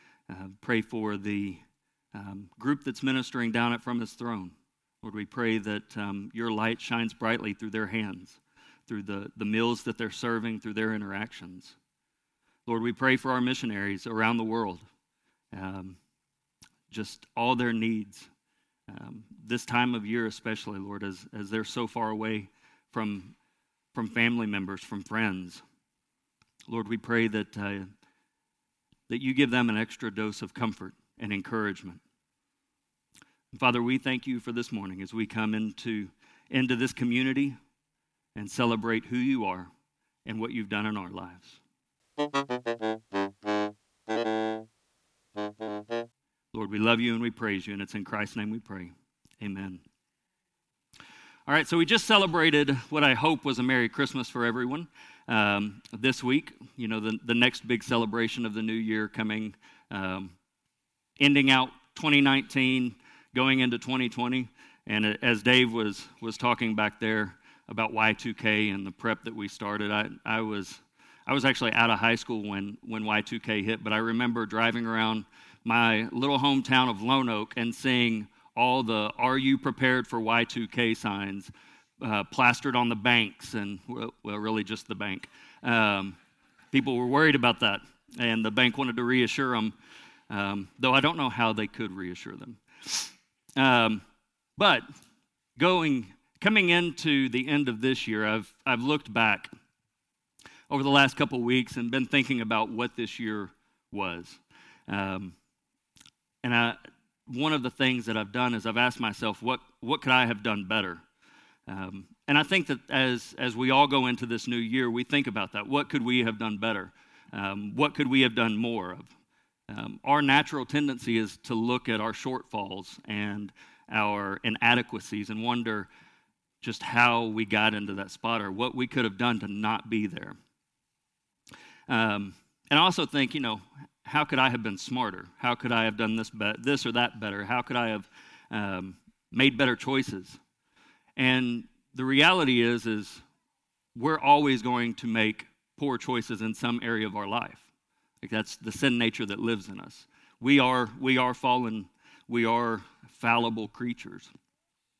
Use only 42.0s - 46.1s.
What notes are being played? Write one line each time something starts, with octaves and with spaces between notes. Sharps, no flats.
D3
C#3
B2
A#2
A2
G2
G#2
A2
A#2
A2
G#2
A2
G#2
A#2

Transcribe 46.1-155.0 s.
Lord, we love you and we praise you, and it's in Christ's name we pray. Amen. All right, so we just celebrated what I hope was a Merry Christmas for everyone um, this week. You know, the, the next big celebration of the new year coming, um, ending out 2019, going into 2020. And as Dave was, was talking back there about Y2K and the prep that we started, I, I, was, I was actually out of high school when, when Y2K hit, but I remember driving around my little hometown of Lonoke and seeing all the Are You Prepared for Y2K signs uh, plastered on the banks, and well, really just the bank. Um, people were worried about that, and the bank wanted to reassure them, um, though I don't know how they could reassure them. Um, but going, coming into the end of this year, I've, I've looked back over the last couple weeks and been thinking about what this year was. Um, and I, one of the things that I've done is I've asked myself, what, what could I have done better? Um, and I think that as, as we all go into this new year, we think about that. What could we have done better? Um, what could we have done more of? Um, our natural tendency is to look at our shortfalls and our inadequacies and wonder just how we got into that spot or what we could have done to not be there. Um, and I also think, you know, how could I have been smarter? How could I have done this, be- this or that better? How could I have um, made better choices? And the reality is, is we're always going to make poor choices in some area of our life. Like that's the sin nature that lives in us. We are, we are fallen we are fallible creatures.